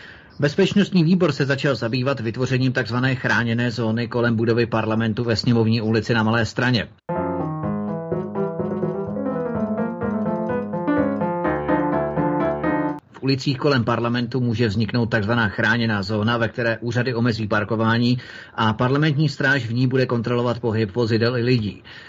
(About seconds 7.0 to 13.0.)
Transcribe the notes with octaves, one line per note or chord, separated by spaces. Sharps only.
F3
F#2
D#3
G#2
E3
G#2 F#3
E3 G3
G#2 F#3
F#3
E3 F#3
G3
G#2
C#4
C4
E3
B3
A#3
G#2 A3
A3
F3 A#3
G#2 A#3
A3
F3 A3
A3
G#2 B3
F3
D4
G#2 C#4
F3
D2 D#4
D3 F3 D#4
D2 E4
D3 F3
D2 E4
D3 F3 D#4